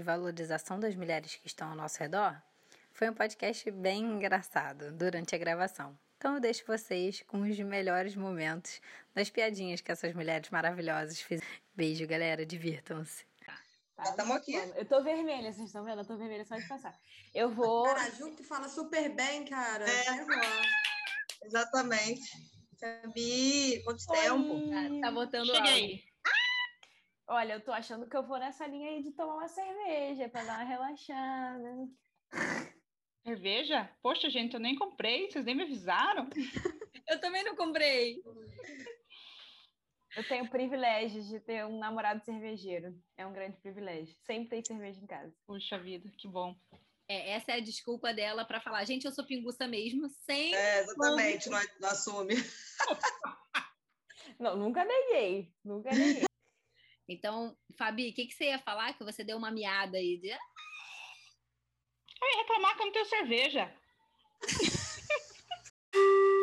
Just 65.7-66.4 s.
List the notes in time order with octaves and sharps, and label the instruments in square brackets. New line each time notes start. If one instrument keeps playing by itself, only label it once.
[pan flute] G4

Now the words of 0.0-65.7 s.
valorização das mulheres que estão ao nosso redor, foi um podcast bem engraçado durante a gravação. Então eu deixo vocês com os melhores momentos das piadinhas que essas mulheres maravilhosas fizeram. Beijo, galera, divirtam-se. Já estamos aqui. Eu tô vermelha, vocês estão vendo? Eu tô vermelha só de passar. Eu vou. Cara, Ju, tu fala super bem, cara. É. Exatamente. Sabi, quanto Oi. tempo? Tá botando Cheguei. Olha, eu tô achando que eu vou nessa linha aí de tomar uma cerveja para dar uma relaxada. Cerveja? Poxa, gente, eu nem comprei, vocês nem me avisaram. eu também não comprei. Eu tenho o privilégio de ter um namorado cervejeiro. É um grande privilégio. Sempre tem cerveja em casa. Puxa vida, que bom. É, essa é a desculpa dela para falar, gente, eu sou pinguça mesmo, sem. É, exatamente, não, não assume. não, nunca neguei. Nunca neguei. Então, Fabi, o que, que você ia falar? Que você deu uma miada aí de. Eu ia reclamar que eu não tenho cerveja.